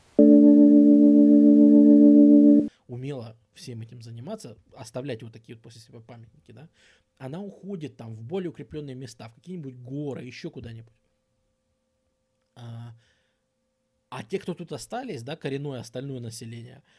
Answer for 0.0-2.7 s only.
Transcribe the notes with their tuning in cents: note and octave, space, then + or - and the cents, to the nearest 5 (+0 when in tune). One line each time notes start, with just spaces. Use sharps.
A3 +0 D4 -10